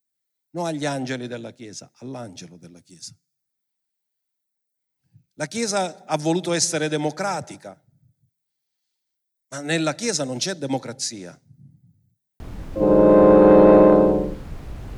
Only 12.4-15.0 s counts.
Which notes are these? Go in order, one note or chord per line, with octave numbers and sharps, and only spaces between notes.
D3 F#3 G#3 D#4 C5